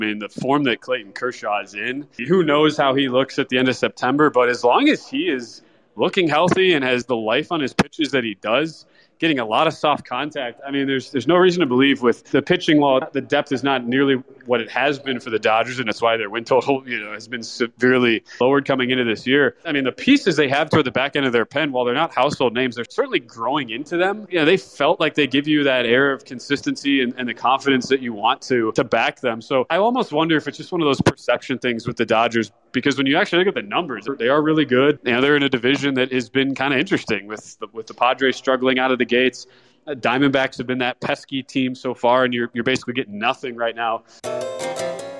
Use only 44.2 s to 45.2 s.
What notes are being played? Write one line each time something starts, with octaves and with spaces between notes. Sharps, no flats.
B2 E3 A4
C5
D#3 F3 G3 C4
F3 G3 E5
C#4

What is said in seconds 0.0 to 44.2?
mean, the form that Clayton Kershaw is in, who knows how he looks at the end of September, but as long as he is looking healthy and has the life on his pitches that he does, getting a lot of soft contact. I mean, there's there's no reason to believe with the pitching law, the depth is not nearly what it has been for the Dodgers, and that's why their win total, you know, has been severely lowered coming into this year. I mean, the pieces they have toward the back end of their pen, while they're not household names, they're certainly growing into them. You know, they felt like they give you that air of consistency and, and the confidence that you want to to back them. So I almost wonder if it's just one of those perception things with the Dodgers because when you actually look at the numbers, they are really good. You know, they're in a division that has been kind of interesting with the, with the Padres struggling out of the gates. Uh, Diamondbacks have been that pesky team so far, and you're, you're basically getting nothing right now